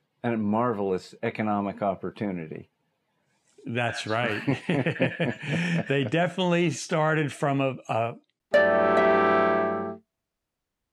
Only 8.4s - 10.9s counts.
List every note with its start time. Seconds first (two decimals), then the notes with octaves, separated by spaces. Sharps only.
8.54 G2 F#3 A3 E4 G4 D5
8.97 E5